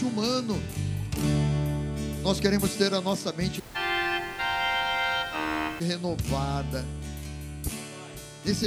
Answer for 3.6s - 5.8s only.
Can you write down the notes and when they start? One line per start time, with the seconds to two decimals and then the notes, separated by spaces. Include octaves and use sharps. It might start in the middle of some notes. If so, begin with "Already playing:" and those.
3.75 F4 G4 A5 C6
4.38 C5 F5 G5 A#5
5.32 D#2 D#4 E6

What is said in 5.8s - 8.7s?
renovada. Esse